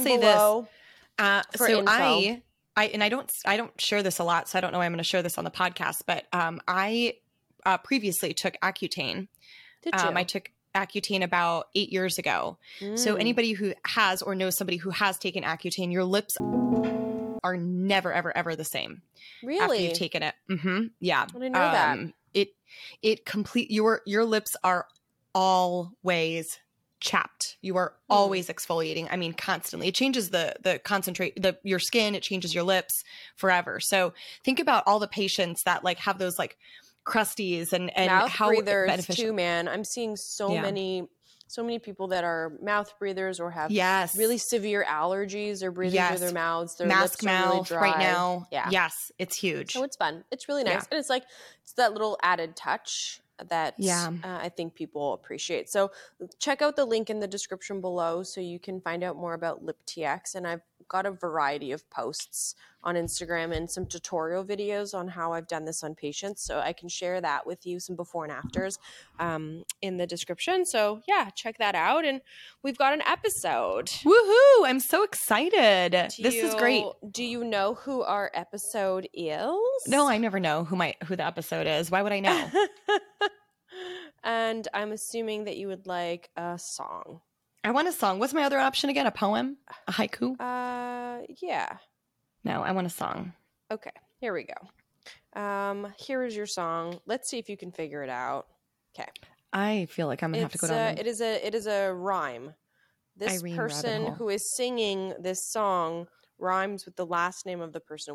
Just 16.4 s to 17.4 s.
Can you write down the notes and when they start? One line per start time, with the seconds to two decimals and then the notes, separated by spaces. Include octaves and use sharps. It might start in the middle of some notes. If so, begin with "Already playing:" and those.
Already playing: C3 G#3 F4
16.53 B3
16.72 A3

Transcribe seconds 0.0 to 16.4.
say this. below. Uh, for so info. I, I, and I don't, I don't share this a lot, so I don't know. why I'm going to share this on the podcast, but um, I uh, previously took Accutane. Did you? Um, I took Accutane about eight years ago. So Mm. anybody who has or knows somebody who has taken Accutane, your lips